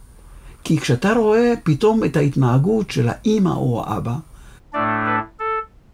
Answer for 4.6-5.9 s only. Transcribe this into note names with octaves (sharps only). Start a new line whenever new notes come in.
A2 A3 D4 D5
B4
A4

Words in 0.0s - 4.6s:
כי כשאתה רואה פתאום את ההתנהגות של האימא או האבא,